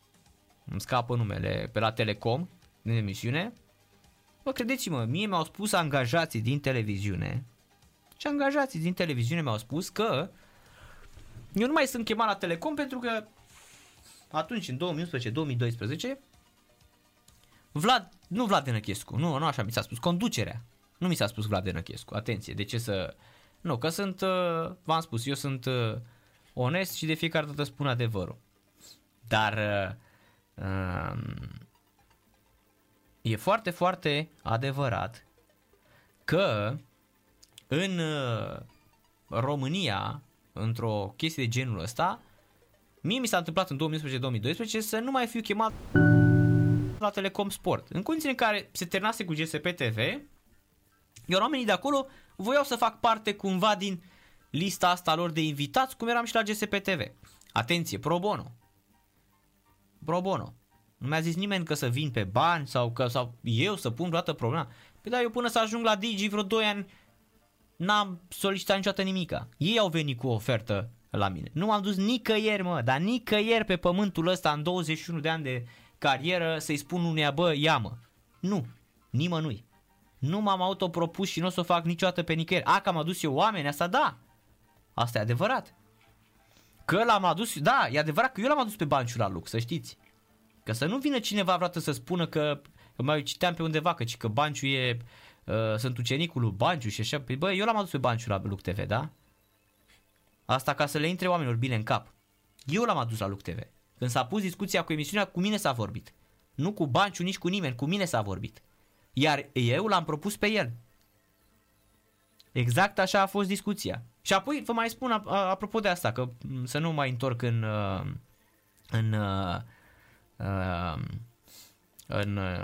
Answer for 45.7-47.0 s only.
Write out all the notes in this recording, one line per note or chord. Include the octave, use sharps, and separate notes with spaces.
G2 A#2 E3 D4 F#4 F#6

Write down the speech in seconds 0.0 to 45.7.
îmi scapă numele, pe la Telecom, din emisiune, Bă, credeți-mă, mie mi-au spus angajații din televiziune și angajații din televiziune mi-au spus că eu nu mai sunt chemat la Telecom pentru că atunci, în 2011-2012, Vlad, nu Vlad Denăchescu, nu, nu așa mi s-a spus, conducerea. Nu mi s-a spus Vlad Denăchescu, atenție, de ce să... Nu, că sunt, uh, v-am spus, eu sunt uh, onest și de fiecare dată spun adevărul. Dar uh, um, e foarte, foarte adevărat că în uh, România, într-o chestie de genul ăsta, mie mi s-a întâmplat în 2011-2012 să nu mai fiu chemat